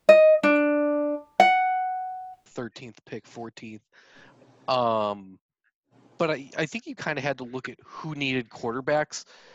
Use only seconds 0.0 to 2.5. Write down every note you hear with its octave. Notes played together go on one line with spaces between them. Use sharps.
D#5
D4
F#5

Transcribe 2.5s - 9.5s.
thirteenth pick, fourteenth. Um, but I I think you kind of had to look at who needed quarterbacks,